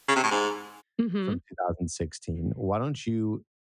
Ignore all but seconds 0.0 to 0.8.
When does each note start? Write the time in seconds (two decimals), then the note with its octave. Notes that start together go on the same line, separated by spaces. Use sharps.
0.08 C#3
0.16 C3
0.23 A2
0.31 G#2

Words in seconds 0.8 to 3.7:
Mhm. from 2016, why don't you